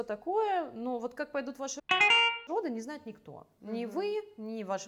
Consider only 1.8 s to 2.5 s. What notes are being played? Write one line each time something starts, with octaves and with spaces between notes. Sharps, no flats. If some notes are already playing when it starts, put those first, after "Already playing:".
F#4
G#4
A#4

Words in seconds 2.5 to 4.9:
роды, не знает никто. Ни угу. вы, ни ваш